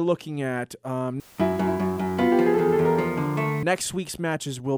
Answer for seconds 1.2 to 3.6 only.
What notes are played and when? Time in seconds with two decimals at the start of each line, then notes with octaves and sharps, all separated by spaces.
1.40 F#2 E4
1.59 F#2
1.67 E4
1.80 F#2
1.99 F#2
2.18 B3 F4
2.32 G4
2.39 F3
2.46 G#4
2.54 A4
2.58 E2 G#4
2.72 A4
2.79 E2
2.85 A#4
2.98 F3
3.17 D3
3.37 A3